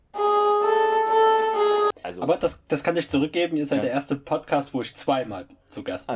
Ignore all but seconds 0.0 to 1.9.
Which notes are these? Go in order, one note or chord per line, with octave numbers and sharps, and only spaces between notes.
G#4
A4
A4
G#4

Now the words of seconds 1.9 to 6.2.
Also, Aber das, das kann ich zurückgeben. Ihr seid ja. der erste Podcast, wo ich zweimal zu Gast bin.